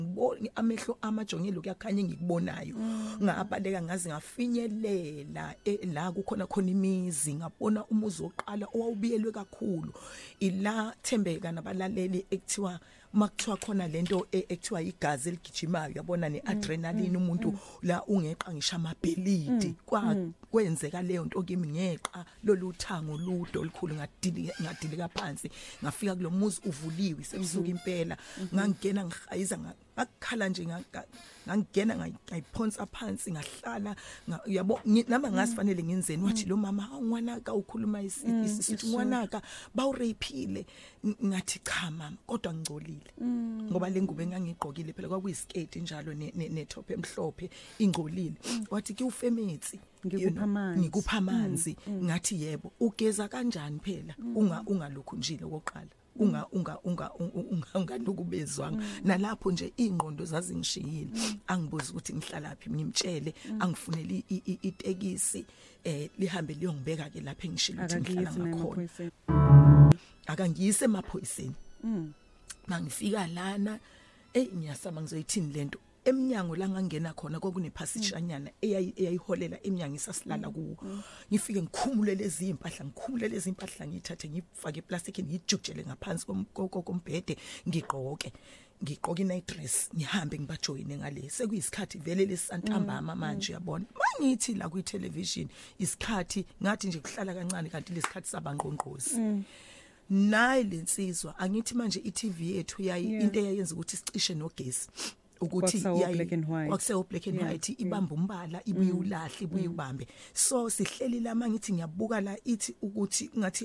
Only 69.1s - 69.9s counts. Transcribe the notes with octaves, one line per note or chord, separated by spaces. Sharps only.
D2 E4
C#3
D2